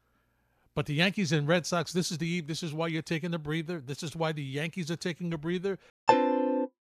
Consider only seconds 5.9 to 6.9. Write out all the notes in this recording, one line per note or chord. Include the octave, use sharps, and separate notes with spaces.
C4 D4 F4 B4 C5 A5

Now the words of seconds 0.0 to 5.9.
but the Yankees and Red Sox, this is the eve. This is why you're taking a breather. This is why the Yankees are taking a breather.